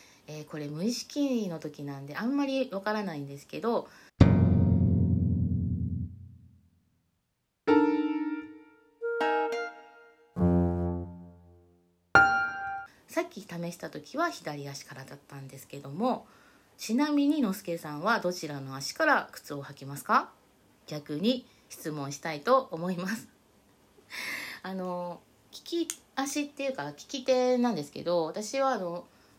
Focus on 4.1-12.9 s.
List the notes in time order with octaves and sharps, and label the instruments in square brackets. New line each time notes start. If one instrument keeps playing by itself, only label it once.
[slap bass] E1 F#2 A#2 C#3
[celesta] D4 D#4 [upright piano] A4 A#4 A5
[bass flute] A#4
[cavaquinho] D#4 E5 G#5
F5
[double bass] F2
[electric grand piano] G5 [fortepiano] F6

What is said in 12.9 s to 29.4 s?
さっき試した時は左足からだったんですけども、ちなみにのすけさんはどちらの足から靴を履きますか？逆に質問したいと思います。あの、利き足っていうか利き手なんですけど、私はあの、